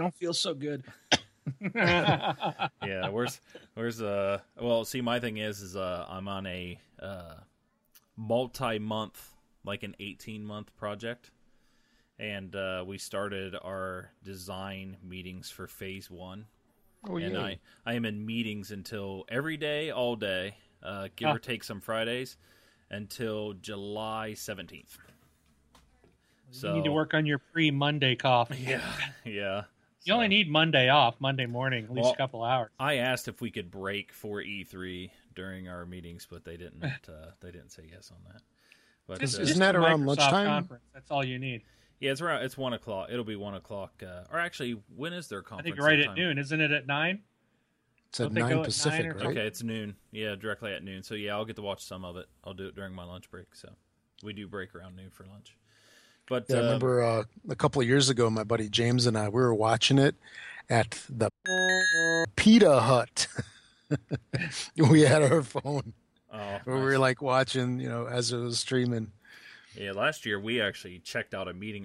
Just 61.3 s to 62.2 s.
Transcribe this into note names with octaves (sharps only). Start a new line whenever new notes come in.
F#3 G#6
G#6
A#6
G#6
E3 G#6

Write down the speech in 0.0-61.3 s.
don't feel so good. yeah, where's where's uh well see my thing is is uh I'm on a uh multi month like an 18 month project and uh we started our design meetings for phase 1 Oh, and yeah. I I am in meetings until every day all day uh give Ah. or take some Fridays until July 17th. So you need to work on your pre Monday cough. Yeah, yeah. You only need Monday off, Monday morning, at least Well, a couple hours. I asked if we could break for E3 during our meetings, but they didn't. Uh, they didn't say yes on that. But Just- uh, Isn't that around Microsoft lunchtime? Conference. That's all you need. Yeah, it's around. It's one o'clock. It'll be one o'clock. Uh, or actually, when is their conference? I conference? think right at sometime? noon, isn't it? At nine. It's at Don't they go 9 at Pacific, nine right? Okay, it's noon. Yeah, directly at noon. So yeah, I'll get to watch some of it. I'll do it during my lunch break. So we do break around noon for lunch. But Yeah, I um, remember uh, a couple of years ago, my buddy James and I, we were watching it at the